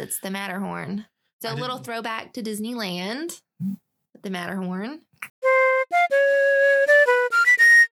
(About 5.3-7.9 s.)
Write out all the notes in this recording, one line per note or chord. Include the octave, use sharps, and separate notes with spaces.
C5
F5
C#5
D5
B4
F6
B6
A#6